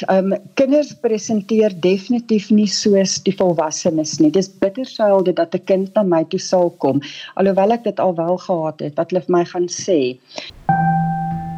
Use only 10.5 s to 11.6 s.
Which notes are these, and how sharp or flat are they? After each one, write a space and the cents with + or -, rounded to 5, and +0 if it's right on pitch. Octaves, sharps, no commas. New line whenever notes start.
E3 +0 G5 +0